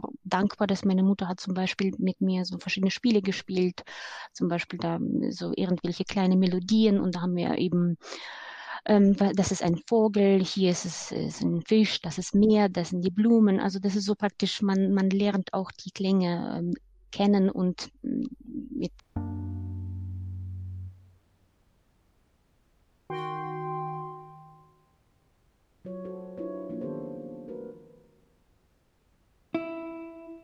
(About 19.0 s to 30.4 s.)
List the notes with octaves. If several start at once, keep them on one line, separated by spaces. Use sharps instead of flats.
F#2 A#3 D4
D#3 F#4 G5 C6
F#3 F4 C#5
F#4 A4 C5
D4 E4 F4 B4 C#5
F3 A#3 C#4 D4 E4 F4
D#3 B3 G4 A4 C5
A3 F#4 A#4 B4
E4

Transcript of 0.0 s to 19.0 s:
dankbar, dass meine Mutter hat zum Beispiel mit mir so verschiedene Spiele gespielt, zum Beispiel da so irgendwelche kleine Melodien und da haben wir eben ähm, das ist ein Vogel, hier ist es ist ein Fisch, das ist Meer, das sind die Blumen. Also das ist so praktisch, man, man lernt auch die Klänge ähm, kennen und mit,